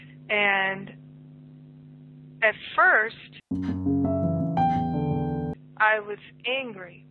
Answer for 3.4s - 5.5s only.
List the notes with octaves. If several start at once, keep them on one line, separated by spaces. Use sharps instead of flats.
F#2
F#2
C#3
F#2 E5
E3
F#2
E2 G5
E2
D3
E2